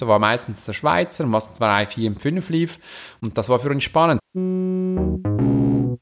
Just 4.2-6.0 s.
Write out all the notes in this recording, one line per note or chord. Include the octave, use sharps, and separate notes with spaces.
F#3
D#2
G#2
C#2 B2